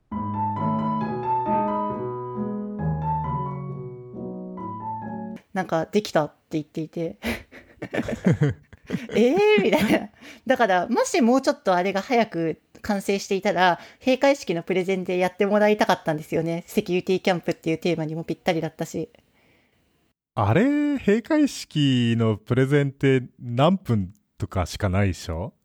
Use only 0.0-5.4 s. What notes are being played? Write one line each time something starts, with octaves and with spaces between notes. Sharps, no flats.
G#2 B5
A5
D#3 A3 C#4 B5
B5
B2 G#5
A5
G#3 D#4 A5
B5
B2
G#3 B3
D#2 G#5
A5
C#3 F#3 B5
C#6
B2
F#3 B3 D#4
A2 B5
A5
F#3 A3 C#4 G#5